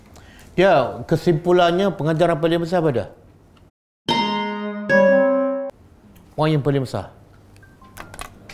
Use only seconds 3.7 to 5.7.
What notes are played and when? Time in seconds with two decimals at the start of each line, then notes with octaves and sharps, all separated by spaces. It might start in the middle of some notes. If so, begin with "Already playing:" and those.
4.09 G#3 A#5 C6
4.89 G3 C#5
5.10 C4